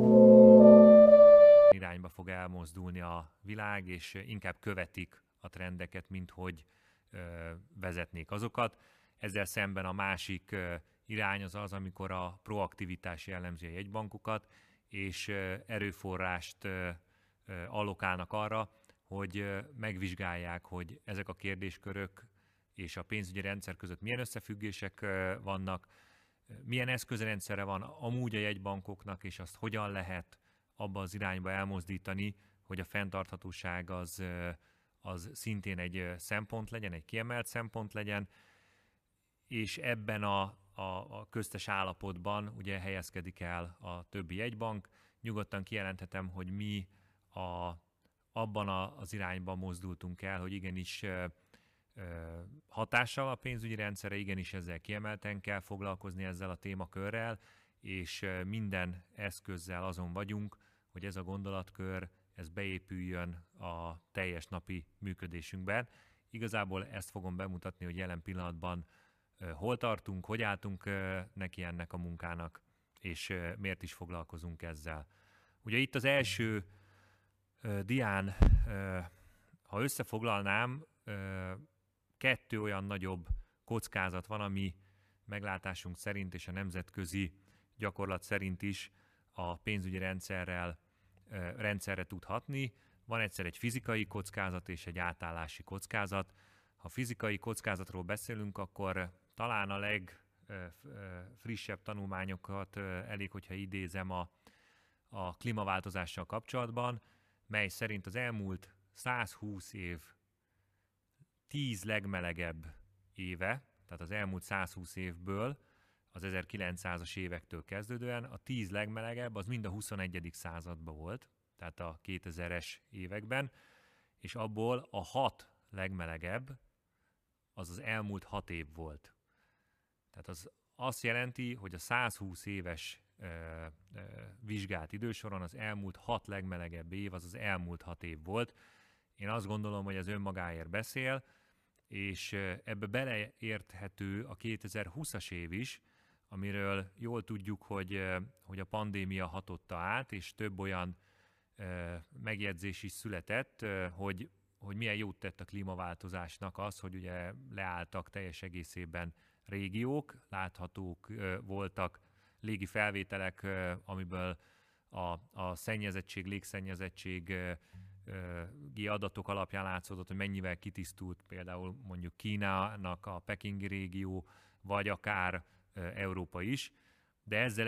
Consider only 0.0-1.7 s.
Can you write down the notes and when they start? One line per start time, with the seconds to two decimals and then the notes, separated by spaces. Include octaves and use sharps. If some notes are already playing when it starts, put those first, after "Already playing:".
Already playing: B2 A3
0.12 C5
0.58 D5
1.07 D5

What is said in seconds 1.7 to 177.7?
irányba fog elmozdulni a világ, és inkább követik a trendeket, mint hogy vezetnék azokat. Ezzel szemben a másik irány az az, amikor a proaktivitás jellemzi a jegybankokat, és erőforrást allokálnak arra, hogy megvizsgálják, hogy ezek a kérdéskörök és a pénzügyi rendszer között milyen összefüggések vannak, milyen eszközrendszere van amúgy a jegybankoknak, és azt hogyan lehet abba az irányba elmozdítani, hogy a fenntarthatóság az, az szintén egy szempont legyen, egy kiemelt szempont legyen, és ebben a, a, a köztes állapotban ugye helyezkedik el a többi jegybank. Nyugodtan kijelenthetem, hogy mi a, abban a, az irányban mozdultunk el, hogy igenis hatással a pénzügyi rendszere, igenis ezzel kiemelten kell foglalkozni ezzel a témakörrel, és minden eszközzel azon vagyunk, hogy ez a gondolatkör ez beépüljön a teljes napi működésünkben. Igazából ezt fogom bemutatni, hogy jelen pillanatban hol tartunk, hogy álltunk neki ennek a munkának, és miért is foglalkozunk ezzel. Ugye itt az első dián, ha összefoglalnám, kettő olyan nagyobb kockázat van, ami meglátásunk szerint és a nemzetközi gyakorlat szerint is a pénzügyi rendszerrel rendszerre tud hatni. Van egyszer egy fizikai kockázat és egy átállási kockázat. Ha fizikai kockázatról beszélünk, akkor talán a legfrissebb tanulmányokat elég, hogyha idézem a, a klímaváltozással kapcsolatban, mely szerint az elmúlt 120 év 10 legmelegebb éve, tehát az elmúlt 120 évből, az 1900-as évektől kezdődően, a 10 legmelegebb az mind a 21. században volt, tehát a 2000-es években, és abból a 6 legmelegebb az az elmúlt 6 év volt. Tehát az azt jelenti, hogy a 120 éves ö, ö, vizsgált idősoron az elmúlt 6 legmelegebb év az az elmúlt 6 év volt. Én azt gondolom, hogy az önmagáért beszél, és ebbe beleérthető a 2020-as év is, amiről jól tudjuk, hogy, hogy a pandémia hatotta át, és több olyan megjegyzés is született, hogy, hogy milyen jót tett a klímaváltozásnak az, hogy ugye leálltak teljes egészében régiók, láthatók voltak légi felvételek, amiből a, a szennyezettség, légszennyezettség adatok alapján látszódott, hogy mennyivel kitisztult például mondjuk Kínának a pekingi régió, vagy akár Európa is, de ezzel